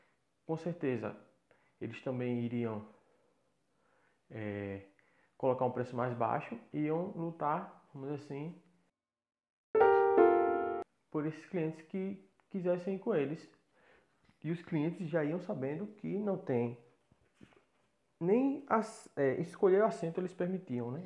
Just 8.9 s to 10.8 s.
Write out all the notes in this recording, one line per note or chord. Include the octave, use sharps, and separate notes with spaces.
A4
G4 A#4
F4 A4